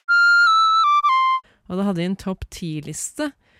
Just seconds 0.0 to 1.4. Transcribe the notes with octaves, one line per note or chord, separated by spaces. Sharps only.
F6
E6
D6
D6
C6